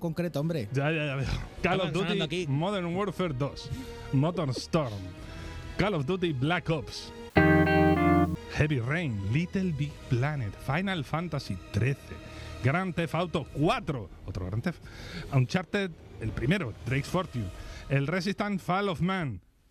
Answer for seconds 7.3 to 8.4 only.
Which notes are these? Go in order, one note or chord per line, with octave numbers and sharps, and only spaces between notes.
F2 D#3 D#4 G4
D#4 G4
D4 F4